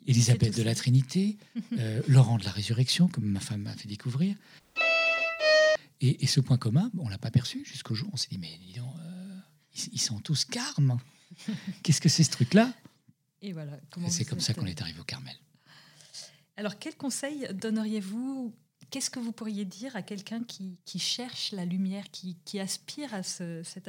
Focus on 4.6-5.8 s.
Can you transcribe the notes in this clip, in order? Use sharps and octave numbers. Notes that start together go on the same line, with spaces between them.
E5
D#5